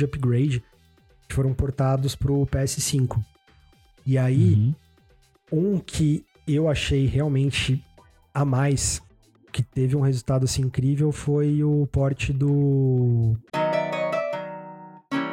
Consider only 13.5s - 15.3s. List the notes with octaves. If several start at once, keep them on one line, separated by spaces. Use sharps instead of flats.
D#3 F#3 B3 D#5
D5 E5
C#5 D#5
D5 E5
D#3 F#3
E3 G3 A#3 C#4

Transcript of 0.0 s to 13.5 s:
upgrade que foram portados pro PS5. E aí, Uhum. um que eu achei realmente a mais, que teve um resultado assim incrível, foi o port do